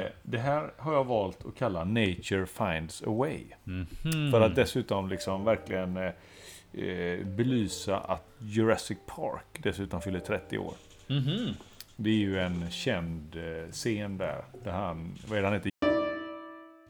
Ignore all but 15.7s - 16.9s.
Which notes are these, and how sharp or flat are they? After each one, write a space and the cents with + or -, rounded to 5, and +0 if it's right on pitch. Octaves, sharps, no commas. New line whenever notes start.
E4 -25 D5 +0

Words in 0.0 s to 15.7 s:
Eh, det här har jag valt att kalla Nature finds a way. Mhm. För att dessutom liksom verkligen eh, eh, belysa att Jurassic Park dessutom fyller 30 år. Mhm. Det är ju en känd eh, scen där. Där han, vad är det han heter?